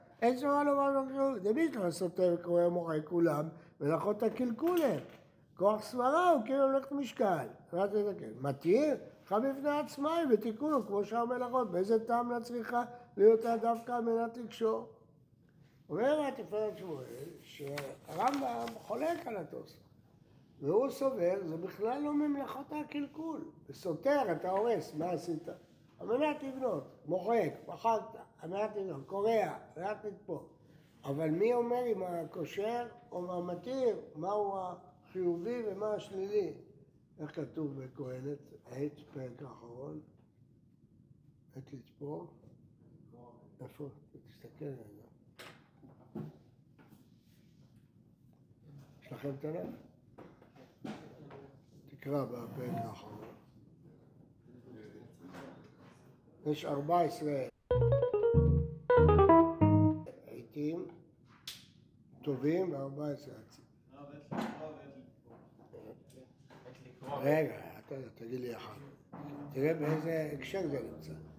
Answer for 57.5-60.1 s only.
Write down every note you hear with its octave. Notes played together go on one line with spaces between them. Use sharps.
C#2 B2 B4
A#4
C#5
B4
G#4
A#4
D#2 C#3 E3
B4
E2 D#3 A#4
G#4
G4
E4
G#2 E3 D#4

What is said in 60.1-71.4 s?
עיתים טובים ו-14 עצים. לקרוא. רגע, אתה תגיד לי אחד. תראה באיזה הקשר זה נמצא.